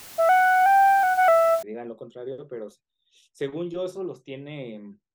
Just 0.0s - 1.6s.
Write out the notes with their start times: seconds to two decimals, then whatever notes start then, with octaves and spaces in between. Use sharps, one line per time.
0.18 E5
0.29 F#5
0.66 G5
1.03 F#5
1.17 F#5
1.28 E5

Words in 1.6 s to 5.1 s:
digan lo contrario, pero según yo eso los tiene,